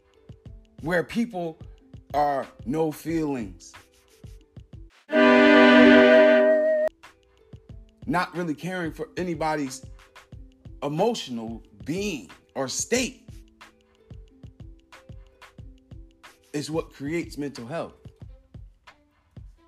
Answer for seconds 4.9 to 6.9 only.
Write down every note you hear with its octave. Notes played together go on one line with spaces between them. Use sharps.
B3 D4 G4 B4 D#5